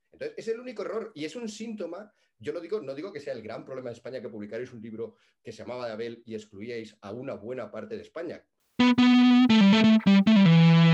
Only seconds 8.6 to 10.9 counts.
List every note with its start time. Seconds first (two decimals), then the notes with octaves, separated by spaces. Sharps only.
8.80 B3
8.98 B3
9.50 A3
9.61 G3
9.73 A3
9.84 A3
10.07 G3
10.27 A3
10.36 G3
10.45 E3